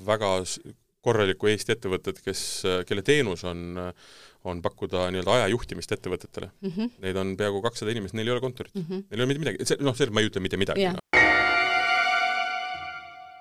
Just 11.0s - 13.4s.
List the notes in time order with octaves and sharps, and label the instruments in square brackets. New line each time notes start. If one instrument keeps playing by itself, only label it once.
[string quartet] F5 F#5 D6 [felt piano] A#6 C7 C#7